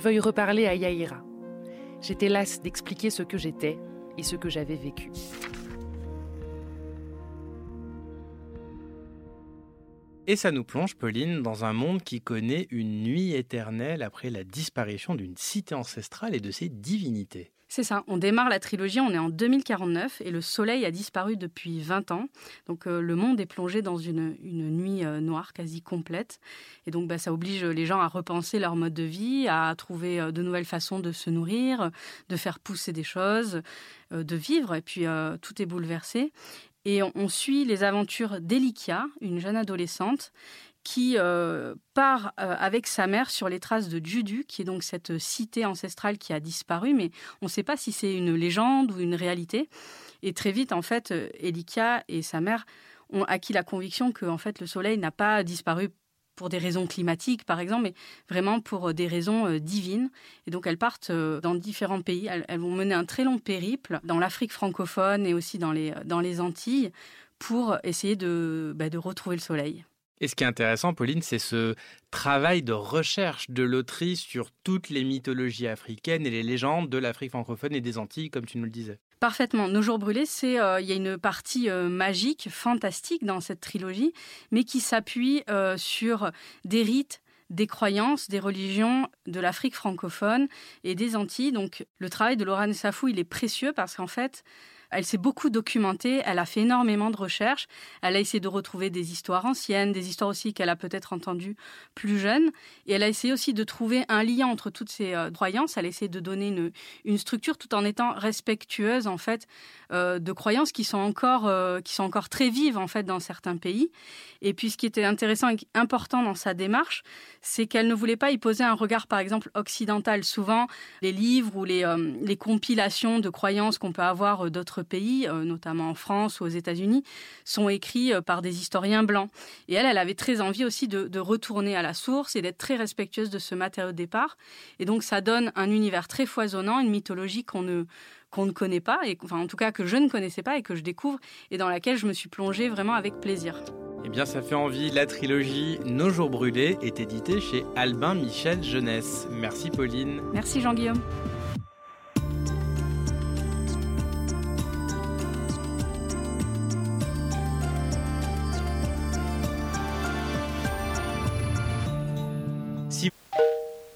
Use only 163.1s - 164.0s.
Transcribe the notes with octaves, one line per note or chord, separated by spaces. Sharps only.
A#4 D#5 G5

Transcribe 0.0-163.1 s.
veuille reparler à Yaïra. J'étais lasse d'expliquer ce que j'étais et ce que j'avais vécu. Et ça nous plonge, Pauline, dans un monde qui connaît une nuit éternelle après la disparition d'une cité ancestrale et de ses divinités. C'est ça, on démarre la trilogie, on est en 2049 et le soleil a disparu depuis 20 ans. Donc euh, le monde est plongé dans une, une nuit euh, noire quasi complète. Et donc bah, ça oblige les gens à repenser leur mode de vie, à trouver euh, de nouvelles façons de se nourrir, de faire pousser des choses, de vivre. Et puis tout est bouleversé. Et on, suit les aventures d'Elikia, une jeune adolescente qui euh, part euh, avec sa mère sur les traces de Judu, qui est donc cette cité ancestrale qui a disparu, mais on ne sait pas si c'est une légende ou une réalité. Et très vite, en fait, euh, Elika et sa mère ont acquis la conviction que, en fait, le soleil n'a pas disparu pour des raisons climatiques, par exemple, mais vraiment pour des raisons divines. Et donc, elles partent dans différents pays. Elles, vont mener un très long périple dans l'Afrique francophone et aussi dans les, Antilles pour essayer de, bah, de retrouver le soleil. Et ce qui est intéressant, Pauline, c'est ce travail de recherche de l'autrice sur toutes les mythologies africaines et les légendes de l'Afrique francophone et des Antilles, comme tu nous le disais. Parfaitement. Nos jours brûlés, c'est euh, il y a une partie euh, magique, fantastique dans cette trilogie, mais qui s'appuie euh, sur des rites des croyances, des religions de l'Afrique francophone et des Antilles. Donc le travail de Laurent Safou, il est précieux parce qu'en fait, elle s'est beaucoup documentée, elle a fait énormément de recherches, elle a essayé de retrouver des histoires anciennes, des histoires aussi qu'elle a peut-être entendues plus jeune, et elle a essayé aussi de trouver un lien entre toutes ces euh, croyances, elle a essayé de donner une, structure tout en étant respectueuse en fait euh, de croyances qui sont encore euh, qui sont encore très vives en fait dans certains pays. Et puis ce qui était intéressant et important dans sa démarche, c'est qu'elle ne voulait pas y poser un regard par exemple occidental. Souvent les livres ou les, les compilations de croyances qu'on peut avoir d'autres pays, euh, notamment en France ou aux États-Unis, sont écrits euh, par des historiens blancs. Et elle, elle avait très envie aussi de, de retourner à la source et d'être très respectueuse de ce matériau de départ. Et donc ça donne un univers très foisonnant, une mythologie qu'on ne qu'on ne connaît pas, et enfin en tout cas que je ne connaissais pas et que je découvre, et dans laquelle je me suis plongée vraiment avec plaisir. Eh bien, ça fait envie. La trilogie Nos jours brûlés est éditée chez Albin Michel Jeunesse. Merci Pauline. Merci Jean-Guillaume. Si